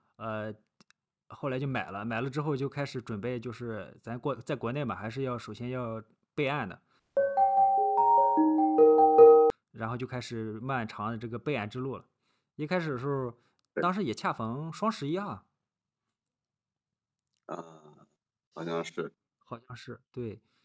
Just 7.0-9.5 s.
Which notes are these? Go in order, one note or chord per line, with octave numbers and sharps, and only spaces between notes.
C#5
G5
G5
G#4
A#5
C#5
D#4
G5
A#4
G5
A#4